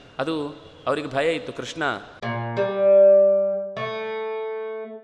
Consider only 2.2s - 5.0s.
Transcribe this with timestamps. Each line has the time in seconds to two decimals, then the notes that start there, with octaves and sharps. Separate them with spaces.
2.22 A#2
2.57 G3
3.77 A3